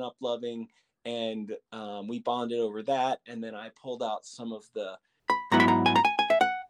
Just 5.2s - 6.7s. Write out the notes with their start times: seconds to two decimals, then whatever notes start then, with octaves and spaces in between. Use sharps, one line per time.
5.30 B5
5.52 G#2 F#3 B3 E4 A#5
5.60 B5
5.68 A#5
5.86 G#5
5.96 A#5
6.05 G#5
6.19 G#5
6.30 E5
6.41 F#5